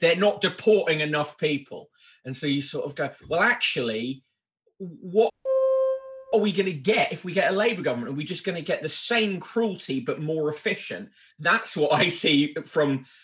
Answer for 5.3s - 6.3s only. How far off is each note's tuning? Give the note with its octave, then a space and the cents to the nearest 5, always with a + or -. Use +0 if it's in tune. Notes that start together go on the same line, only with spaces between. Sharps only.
C5 +15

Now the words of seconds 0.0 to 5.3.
they're not deporting enough people. And so you sort of go, well, actually, what